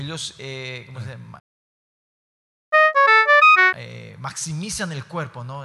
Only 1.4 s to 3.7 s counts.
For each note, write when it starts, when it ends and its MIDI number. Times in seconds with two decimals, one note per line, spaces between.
2.73 2.87 75
2.95 3.04 73
3.07 3.21 69
3.27 3.37 74
3.42 3.52 87
3.57 3.69 66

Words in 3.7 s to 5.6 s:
Eh, maximizan el cuerpo, ¿no?